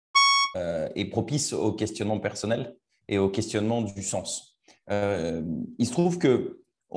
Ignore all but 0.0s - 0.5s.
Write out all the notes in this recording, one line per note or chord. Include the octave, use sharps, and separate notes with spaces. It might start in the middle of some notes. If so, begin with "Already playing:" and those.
C#6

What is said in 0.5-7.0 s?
est propice au questionnement personnel et au questionnement du sens. il se trouve que